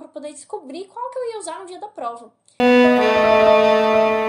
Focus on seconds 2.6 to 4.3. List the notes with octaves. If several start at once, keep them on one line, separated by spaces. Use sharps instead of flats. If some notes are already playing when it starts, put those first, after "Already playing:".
Already playing: B3
D#5
A3
D#5
E5
D#5
E5
D#5
E5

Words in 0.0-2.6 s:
para poder descobrir qual que eu ia usar no dia da prova.